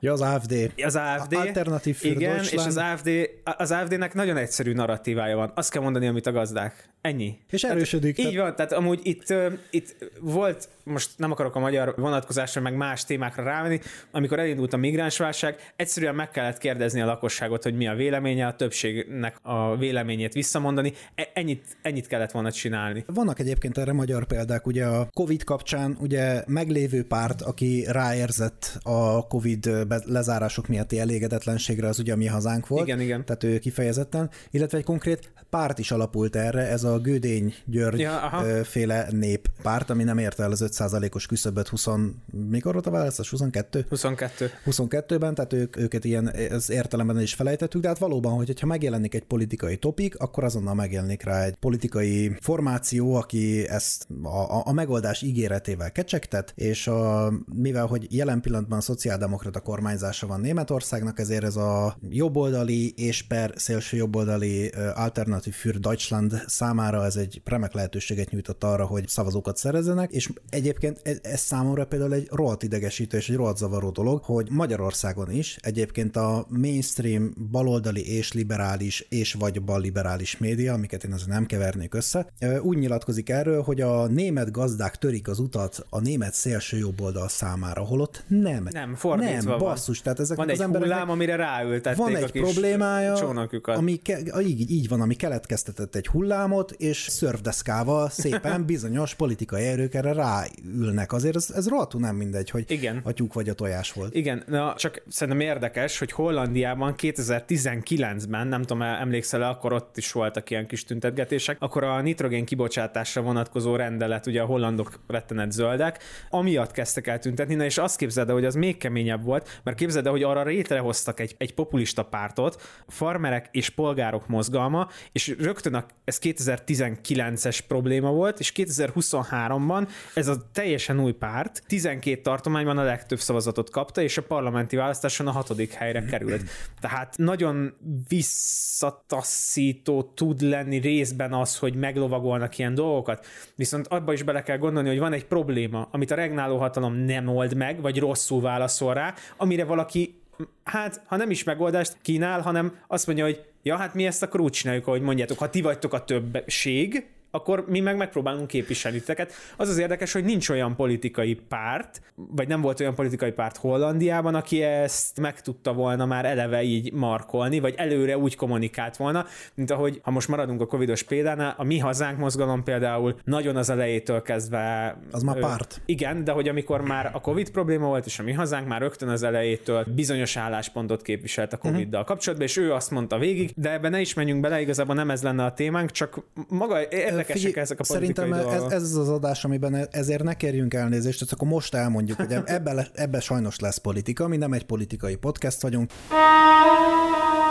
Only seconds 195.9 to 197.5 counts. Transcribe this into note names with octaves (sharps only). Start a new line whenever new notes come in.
D#4
E4
D#4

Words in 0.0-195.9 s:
Ja, az AFD. Az AFD. Alternatív Igen, és az AFD, az AFD-nek nagyon egyszerű narratívája van. Azt kell mondani, amit a gazdák. Ennyi. És erősödik. Tehát, így van, tehát amúgy itt, itt volt, most nem akarok a magyar vonatkozásra, meg más témákra rávenni, amikor elindult a migránsválság, egyszerűen meg kellett kérdezni a lakosságot, hogy mi a véleménye, a többségnek a véleményét visszamondani. Ennyit, ennyit kellett volna csinálni. Vannak egyébként erre magyar példák, ugye a COVID kapcsán ugye meglévő párt, aki ráérzett a COVID lezárások miatti elégedetlenségre, az ugye a mi hazánk volt. Igen, igen. Tehát ő kifejezetten, illetve egy konkrét párt is alapult erre, ez a Gödény György ja, aha. féle néppárt, ami nem érte el az 5%-os küszöböt 20, mikor volt a választás? 22? 22. 22-ben, tehát ők, őket ilyen az értelemben is felejtettük, de hát valóban, hogy ha megjelenik egy politikai topik, akkor azonnal megjelenik rá egy politikai formáció, aki ezt a, a megoldás ígéretével kecsegtet, és a, mivel, hogy jelen pillanatban a szociáldemokrata kormányzása van Németországnak, ezért ez a jobboldali és per szélső jobboldali alternatív für Deutschland számára ez egy remek lehetőséget nyújtott arra, hogy szavazókat szerezzenek, és egyébként ez, ez számomra például egy rohadt idegesítő és egy rohadt zavaró dolog, hogy Magyarországon is egyébként a mainstream baloldali és liberális és vagy balliberális média, amiket én azért nem kevernék össze, úgy nyilatkozik erről, hogy a német gazdák törik az utat a német szélső oldal számára, holott nem. Nem, fordítva nem, basszus, tehát ezek van az egy hullám, amire ráültették Van egy a kis problémája, csónakjukat. ami ke- így, így van, ami keletkeztetett egy hullámot, és szörfdeszkával szépen bizonyos politikai erők erre ráülnek. Azért ez, ez rohadtul nem mindegy, hogy Igen. a tyúk vagy a tojás volt. Igen, na, csak szerintem érdekes, hogy Hollandiában 2019-ben, nem tudom, emlékszel akkor ott is voltak ilyen kis tüntetgetések, akkor a nitrogén kibocsátásra vonatkozó rendelet, ugye a hollandok rettenet zöldek, amiatt kezdtek el tüntetni, na és azt képzeld hogy az még keményebb volt, mert képzeld hogy arra létrehoztak egy, egy populista pártot, farmerek és polgárok mozgalma, és rögtön a, ez 2019-es probléma volt, és 2023-ban ez a teljesen új párt 12 tartományban a legtöbb szavazatot kapta, és a parlamenti választáson a hatodik helyre került. Tehát nagyon visszataszító tud lenni részben az, hogy meglovagolnak ilyen dolgokat. Viszont abba is bele kell gondolni, hogy van egy probléma, amit a regnáló hatalom nem old meg, vagy rosszul válaszol rá, amire valaki hát, ha nem is megoldást kínál, hanem azt mondja, hogy ja, hát mi ezt akkor úgy csináljuk, ahogy mondjátok, ha ti vagytok a többség, akkor mi meg megpróbálunk képviselni titeket. Az az érdekes, hogy nincs olyan politikai párt, vagy nem volt olyan politikai párt Hollandiában, aki ezt meg tudta volna már eleve így markolni, vagy előre úgy kommunikált volna, mint ahogy, ha most maradunk a covidos példánál, a Mi Hazánk mozgalom például nagyon az elejétől kezdve... Az már párt. Igen, de hogy amikor már a covid probléma volt, és a Mi Hazánk már rögtön az elejétől bizonyos álláspontot képviselt a Covid-dal kapcsolatban, és ő azt mondta végig, de ebben ne is menjünk bele, igazából nem ez lenne a témánk, csak maga érdekesek Figyelj, ezek a Szerintem ez, ez az adás, amiben ezért ne kérjünk elnézést, csak akkor most elmondjuk, hogy ebben ebbe sajnos lesz politika, mi nem egy politikai podcast vagyunk,